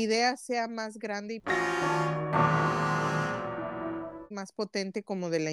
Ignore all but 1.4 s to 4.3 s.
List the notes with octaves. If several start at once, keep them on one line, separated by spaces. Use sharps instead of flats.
A1 F3 C#4 F4 F#4 A#6
D#3 D4 C#5
B1 E2 A#2 G#3 C4 D4 B4 C#5
E4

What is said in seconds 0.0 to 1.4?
idea sea más grande y